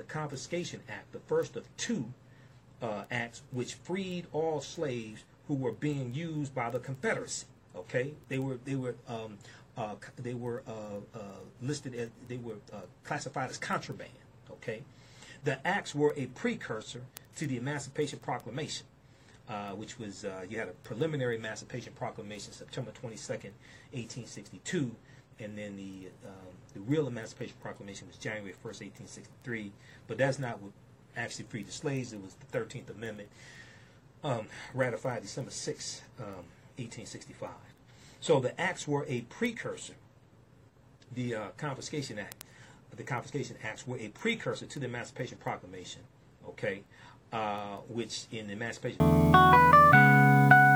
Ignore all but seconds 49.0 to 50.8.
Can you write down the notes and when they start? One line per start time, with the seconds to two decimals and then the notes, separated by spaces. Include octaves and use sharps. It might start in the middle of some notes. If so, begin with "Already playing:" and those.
Already playing: E2 D3 A3
49.34 F#4
49.53 B4
49.73 D5
49.92 C#3 G#3 B3 F#5
50.51 F#5